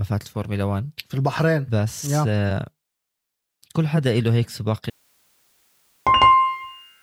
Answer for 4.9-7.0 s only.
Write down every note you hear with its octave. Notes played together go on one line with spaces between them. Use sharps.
C6
F7
C6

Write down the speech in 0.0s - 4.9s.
فات الفورمولا 1 في البحرين. بس. آه، كل حدا له هيك سباق